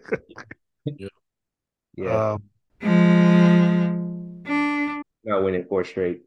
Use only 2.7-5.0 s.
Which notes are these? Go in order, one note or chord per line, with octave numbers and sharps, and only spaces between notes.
F3 G#3
D4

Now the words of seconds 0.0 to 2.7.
Yeah, Um,